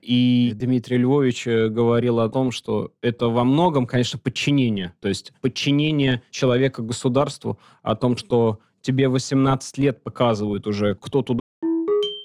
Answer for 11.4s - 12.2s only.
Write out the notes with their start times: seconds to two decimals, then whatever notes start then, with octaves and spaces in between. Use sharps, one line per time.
11.63 E4
11.88 G#4
12.03 G7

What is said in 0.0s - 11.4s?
И Дмитрий Львович э, говорил о том, что это во многом, конечно, подчинение. То есть подчинение человека государству, о том, что тебе 18 лет показывают уже, кто тут